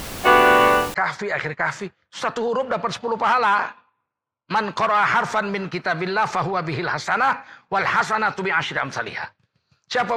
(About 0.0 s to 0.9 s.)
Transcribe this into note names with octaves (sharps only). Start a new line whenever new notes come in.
D2 B3 D4 F#4 G4 F#5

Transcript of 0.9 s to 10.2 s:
Kahfi, akhir Kahfi. Satu huruf dapat 10 pahala. Man qara harfan min kitabillah fahuwa bihil hasanah wal hasanatu bi asyri amsalihah. Siapa